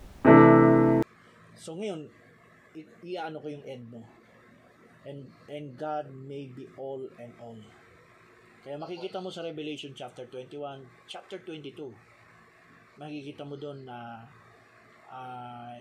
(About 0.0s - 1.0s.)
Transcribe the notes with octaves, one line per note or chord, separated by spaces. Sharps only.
C3 E3 A3 D4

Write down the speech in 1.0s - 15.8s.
So ngayon, i- iano ko yung end mo. And and God may be all and all. Kaya makikita mo sa Revelation chapter 21, chapter 22. Makikita mo doon na ah,